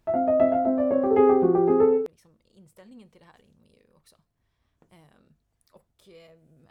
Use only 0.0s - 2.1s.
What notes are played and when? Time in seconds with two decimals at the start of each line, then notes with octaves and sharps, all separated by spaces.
0.07 E5
0.14 C4 F5
0.28 D#5
0.40 C4 E5
0.52 F5
0.65 C4 E5
0.78 D5
0.91 C4 C#5
1.03 G4
1.10 A4
1.16 C4 G#4
1.29 G4
1.42 F3 F#4
1.55 G4
1.67 C4 G#4
1.80 A4